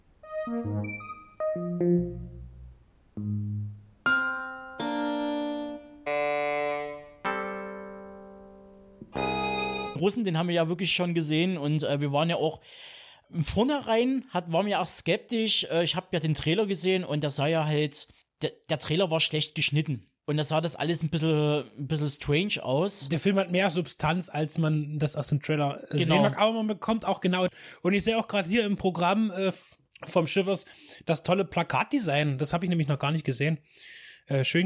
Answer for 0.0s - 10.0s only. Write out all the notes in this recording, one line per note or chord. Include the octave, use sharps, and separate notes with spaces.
D#5
A#3
G#2
D7
D#6
D#5
F3
F3
B1
G#2
C4 F6
A#3 D4
D3
G3 C4 A4
C2 G#4 D#6